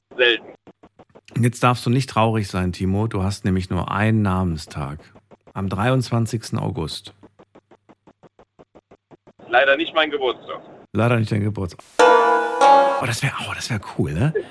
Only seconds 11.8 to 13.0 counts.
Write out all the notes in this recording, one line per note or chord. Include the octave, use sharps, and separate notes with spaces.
E3 A#3 B4 A5
F3 G3 C#4